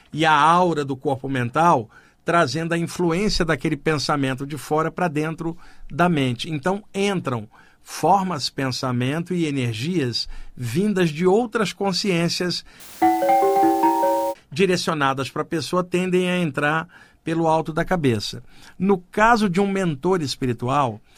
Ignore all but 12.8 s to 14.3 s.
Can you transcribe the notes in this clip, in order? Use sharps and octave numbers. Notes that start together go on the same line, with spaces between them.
E4 F#5
C#5
G5
G4
G5
E4
E4 A#5
C#5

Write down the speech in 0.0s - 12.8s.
e a aura do corpo mental, trazendo a influência daquele pensamento de fora para dentro da mente. Então entram formas, pensamento e energias vindas de outras consciências